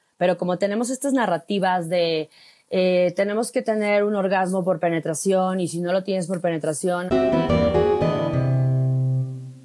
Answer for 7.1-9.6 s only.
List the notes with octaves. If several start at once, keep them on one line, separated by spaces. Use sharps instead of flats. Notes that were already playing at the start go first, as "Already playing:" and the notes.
C4 F#4 G4 E5
E3 B3 C4 E4
E2 G2 A#3 B3 G4 D5
C4 F#4 G#4
A2 D3 E3 B3 D5 D#5
C3